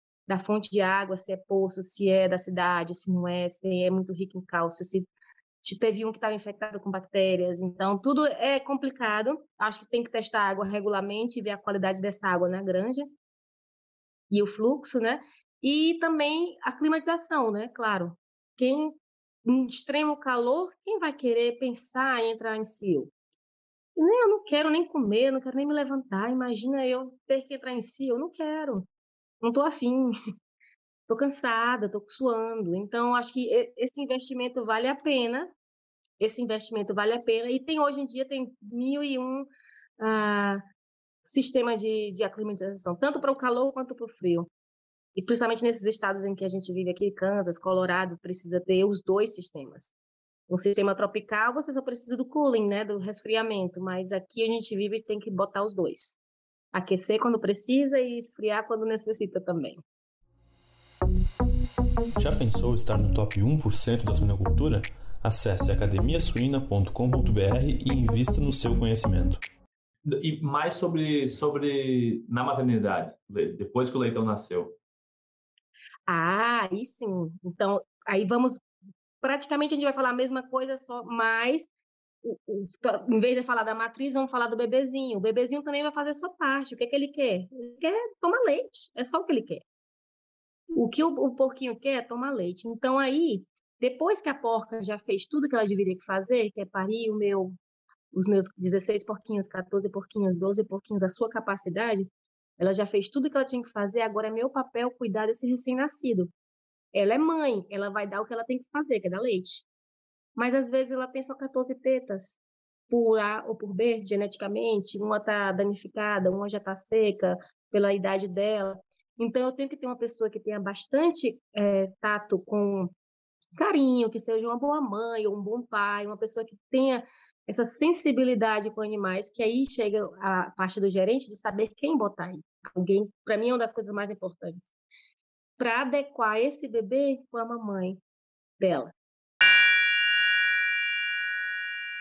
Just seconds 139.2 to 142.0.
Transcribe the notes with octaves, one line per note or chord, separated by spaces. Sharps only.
F#6 G#6 A#6 D7 F7